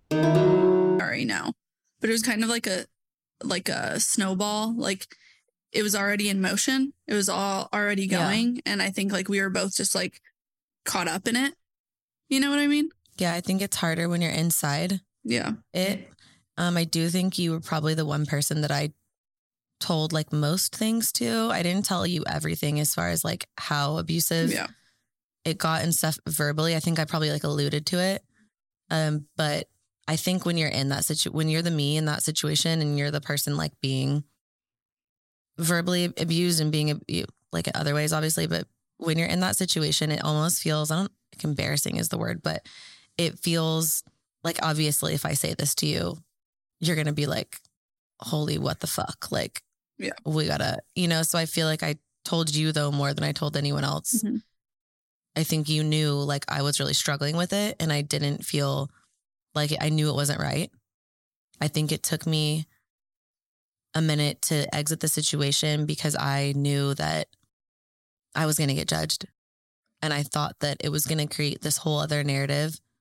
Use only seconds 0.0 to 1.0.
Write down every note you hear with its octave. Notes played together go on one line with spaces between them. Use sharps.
D#3
E4
F#3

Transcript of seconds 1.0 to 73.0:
already know. But it was kind of like a, like a snowball. Like it was already in motion. It was all already going. Yeah. And I think like we were both just like caught up in it. You know what I mean? Yeah. I think it's harder when you're inside. Yeah. It, um, I do think you were probably the one person that I told like most things to. I didn't tell you everything as far as like how abusive yeah. it got and stuff verbally. I think I probably like alluded to it. Um, but I think when you're in that situation, when you're the me in that situation and you're the person like being verbally abused and being abused, like other ways, obviously, but when you're in that situation, it almost feels, I don't, like embarrassing is the word, but it feels like obviously if I say this to you, you're going to be like, holy, what the fuck? Like, yeah, we gotta, you know, so I feel like I told you though more than I told anyone else. Mm-hmm. I think you knew like I was really struggling with it and I didn't feel like I knew it wasn't right. I think it took me a minute to exit the situation because I knew that I was going to get judged. And I thought that it was going to create this whole other narrative